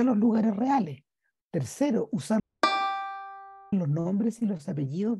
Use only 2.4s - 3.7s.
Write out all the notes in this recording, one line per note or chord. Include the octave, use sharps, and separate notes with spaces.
G4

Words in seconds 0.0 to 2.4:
a los lugares reales, Tercero, usar